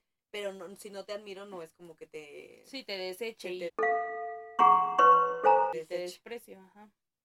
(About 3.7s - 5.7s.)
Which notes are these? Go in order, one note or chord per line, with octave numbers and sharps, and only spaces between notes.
A4 F5
G#4 F#5 A#5 C6 C#6
B4 C#5 C6 C#6
A4 C5 G#5 A#5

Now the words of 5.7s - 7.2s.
te desprecio, ajá.